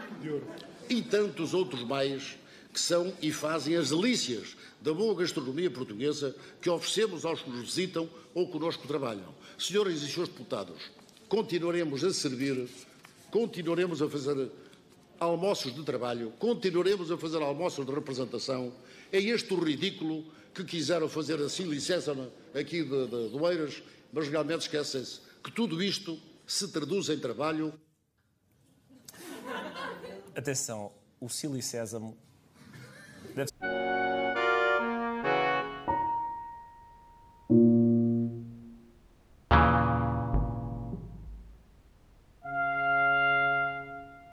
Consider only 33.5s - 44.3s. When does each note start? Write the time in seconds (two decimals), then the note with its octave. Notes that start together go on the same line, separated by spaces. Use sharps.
33.62 A#2 F#3 C#4 F#5
34.35 F4 F#4 A#4 D5
34.80 A#3
35.23 C#3 E3 F#4
35.88 A#5
37.50 A#2
39.51 D#2 A#2 C#3 E3
40.33 G#1
42.45 C#3 F5